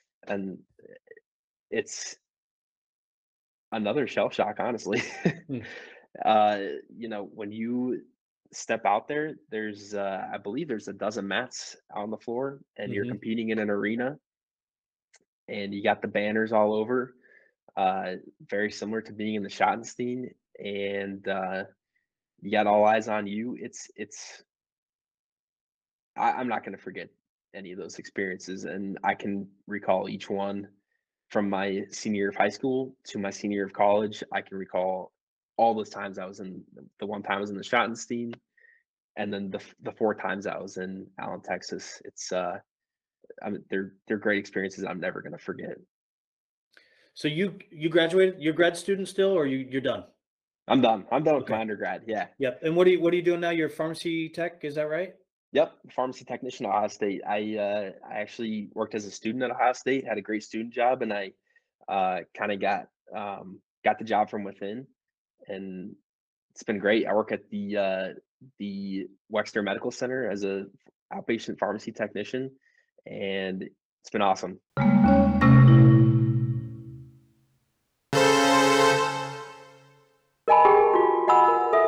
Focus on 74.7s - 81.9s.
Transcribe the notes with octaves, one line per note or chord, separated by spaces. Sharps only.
C#3 G3 G#3 A#3
D#2 C#4 C#5
C3 A3 C#4 F6 A#6
A#2 E4
C#3 A4 C5
A#4 D#5 G#5 A5 B5
G4 G#4 A#4 G5
F4 F#4
D#5 F#5 G#5 B5 E6
A#4
A4 E5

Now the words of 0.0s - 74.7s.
and it's another shell shock, honestly. mm. uh, you know, when you step out there, there's uh, I believe there's a dozen mats on the floor, and mm-hmm. you're competing in an arena, and you got the banners all over. Uh, very similar to being in the Schottenstein, and uh, you got all eyes on you. It's it's. I, I'm not going to forget any of those experiences, and I can recall each one from my senior year of high school to my senior year of college. I can recall all those times I was in the one time I was in the Schottenstein, and then the the four times I was in Allen, Texas. It's uh, I mean, they're they're great experiences. I'm never gonna forget. So you you graduated? You're grad student still, or you you're done? I'm done. I'm done with okay. my undergrad. Yeah. Yep. And what are you what are you doing now? You're pharmacy tech. Is that right? Yep, pharmacy technician at Ohio State. I uh, I actually worked as a student at Ohio State, had a great student job, and I uh, kind of got um, got the job from within and it's been great. I work at the uh, the Wexner Medical Center as a outpatient pharmacy technician, and it's been awesome.